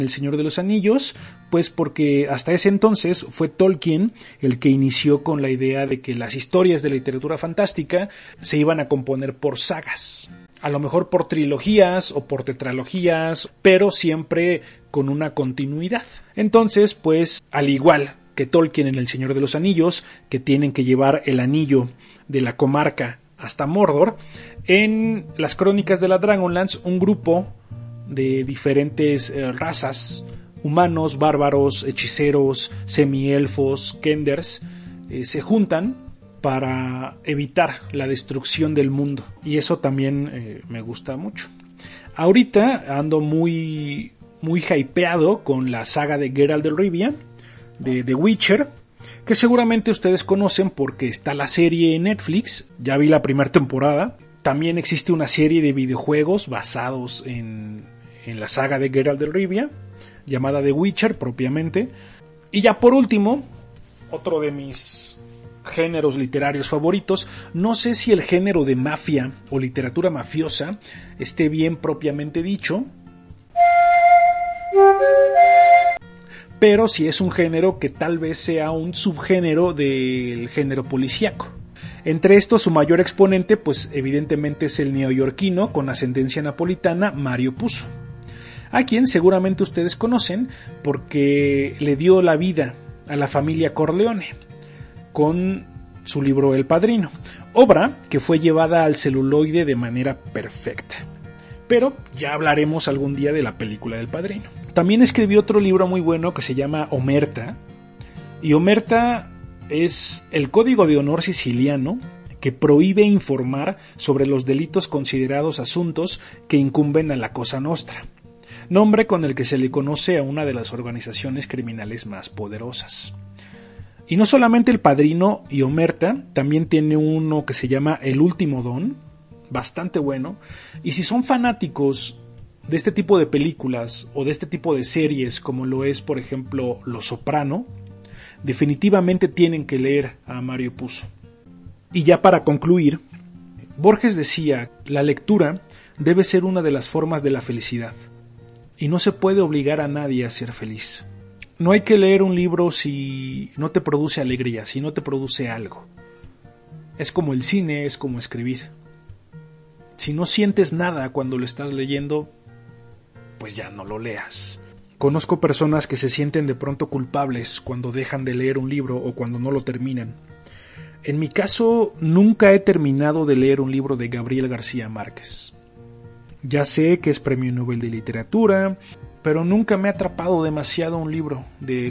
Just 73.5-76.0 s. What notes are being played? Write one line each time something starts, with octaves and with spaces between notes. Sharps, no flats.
F5
G4
C#5
F5